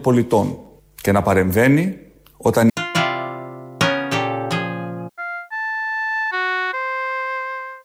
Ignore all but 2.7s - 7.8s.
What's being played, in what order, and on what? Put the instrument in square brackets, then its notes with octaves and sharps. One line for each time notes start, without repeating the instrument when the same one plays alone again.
[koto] F4
C3 E4 F4 D5
C#3 B3 C#4 A#4
A#2 G4 A4
F3 G#4
[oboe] F5
A5
F#4
C5